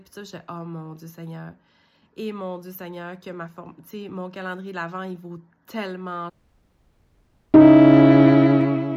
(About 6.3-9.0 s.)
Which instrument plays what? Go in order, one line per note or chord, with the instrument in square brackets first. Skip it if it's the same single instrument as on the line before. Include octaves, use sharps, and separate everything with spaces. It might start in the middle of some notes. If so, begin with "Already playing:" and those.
[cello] C#3 E4 [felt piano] D#4